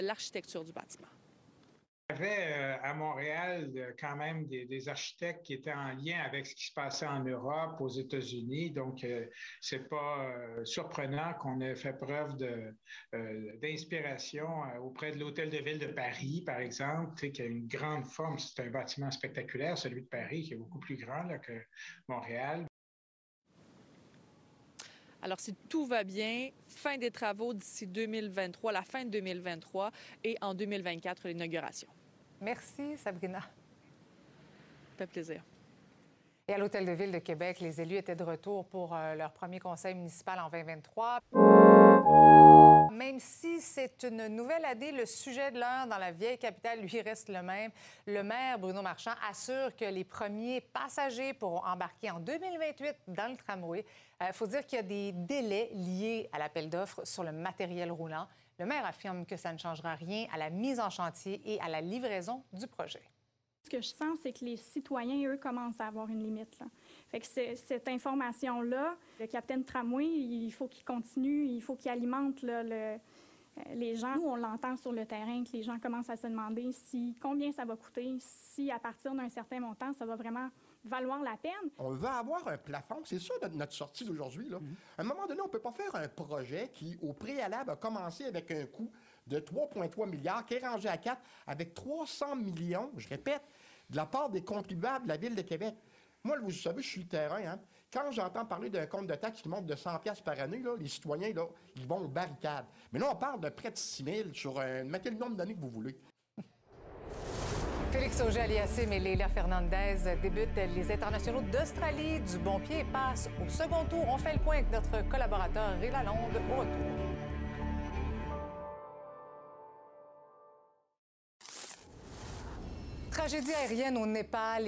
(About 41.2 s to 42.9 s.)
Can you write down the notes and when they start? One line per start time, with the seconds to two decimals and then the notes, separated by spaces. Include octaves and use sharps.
41.35 F#3 G#3 A#3 C#4 A4 C5
42.04 D#2 G#5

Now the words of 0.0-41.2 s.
l'architecture du bâtiment. Il y avait euh, à Montréal euh, quand même des, architectes qui étaient en lien avec ce qui se passait en Europe, aux États-Unis. Donc, euh, c'est pas euh, surprenant qu'on ait fait preuve d'inspiration auprès de l'Hôtel de Ville de Paris, par exemple, qui a une grande forme. C'est un bâtiment spectaculaire, celui de Paris, qui est beaucoup plus grand que Montréal. Alors, si tout va bien, fin des travaux d'ici 2023, la fin de 2023 et en 2024, l'inauguration. Merci, Sabrina. Ça fait plaisir. Et à l'Hôtel de Ville de Québec, les élus étaient de retour pour euh, leur premier conseil municipal en 2023.